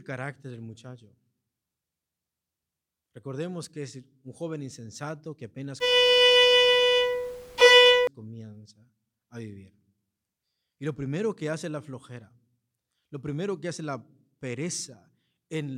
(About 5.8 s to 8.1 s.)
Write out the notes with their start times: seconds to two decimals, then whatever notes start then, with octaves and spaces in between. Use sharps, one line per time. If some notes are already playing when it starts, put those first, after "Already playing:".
Already playing: B4
7.59 B4